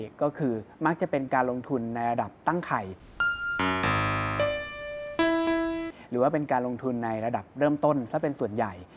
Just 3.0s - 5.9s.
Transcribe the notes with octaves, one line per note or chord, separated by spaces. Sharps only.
F6
F#2
G#1
D5
E4
E4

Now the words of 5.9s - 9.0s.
หรือว่าเป็นการลงทุนในระดับเริ่มต้นซะเป็นส่วนใหญ่